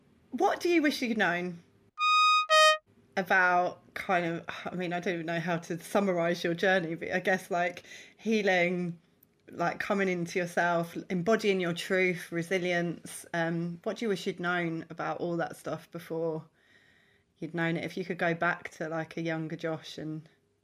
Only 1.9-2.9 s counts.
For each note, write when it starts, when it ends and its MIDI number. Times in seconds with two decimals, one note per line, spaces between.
2.00 2.42 87
2.50 2.74 75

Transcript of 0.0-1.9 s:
what do you wish you'd known